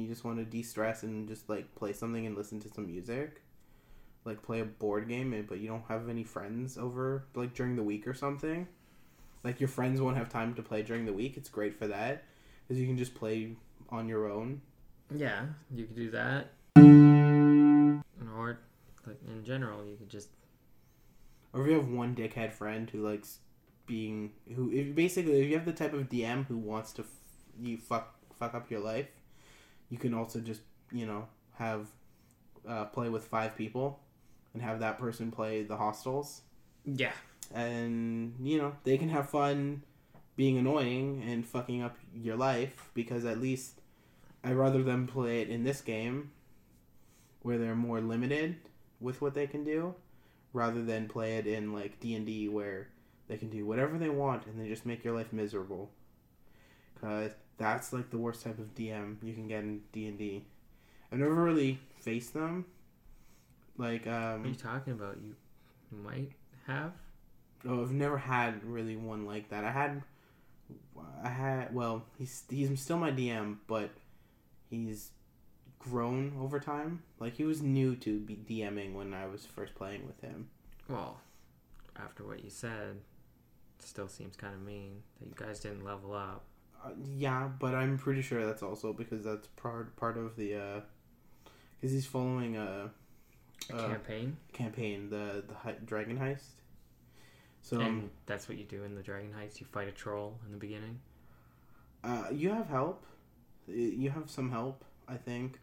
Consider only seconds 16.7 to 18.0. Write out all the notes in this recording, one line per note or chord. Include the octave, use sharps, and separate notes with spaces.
D3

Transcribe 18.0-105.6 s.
Or, like, in general, you could just. Or if you have one dickhead friend who likes being who if basically if you have the type of DM who wants to f- you fuck fuck up your life, you can also just you know have uh, play with five people and have that person play the hostels Yeah. and you know they can have fun being annoying and fucking up your life because at least I'd rather them play it in this game where they're more limited with what they can do rather than play it in like D&D where they can do whatever they want and they just make your life miserable. Cuz that's like the worst type of DM you can get in D&D. I've never really faced them. Like What are you um talking about? You might have. oh, I've never had really one like that. I had I had well, he's he's still my DM, but he's grown over time. Like he was new to be DMing when I was first playing with him. Well, after what you said, it still seems kind of mean that you guys didn't level up. Uh, yeah, but I'm pretty sure that's also because that's part part of the uh cuz he's following a, A Uh, campaign, campaign, the the hi- dragon heist. So um, and that's what you do in the Dragon Heist. You fight a troll in the beginning. Uh, you have help. You have some help, I think.